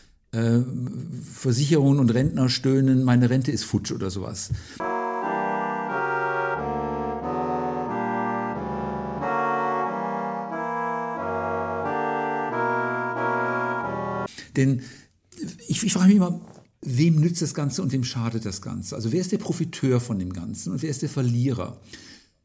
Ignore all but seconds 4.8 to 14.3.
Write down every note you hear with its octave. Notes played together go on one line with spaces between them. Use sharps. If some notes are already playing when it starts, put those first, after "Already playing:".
Already playing: F#3 A#3 E4
E3 G3 A#3 D4 G4
C#3 F#3 C#4 G4 A#4
D2 D3 A#3
E2 D3 F#3 B3
A#2 G3 A#3 D4 G4
D2 C#3 E3 G3
D3 F#3 A#3 C#4 F#4
E3 G3 A#3 C#4
E3 A#3 E4
F#2 E3 A#3 C#4
D3 A#3 D4 G4
B2 A#3 E4 A#4
B2 A#3 C#4 E4 A#4
E2 B2 G3 C#4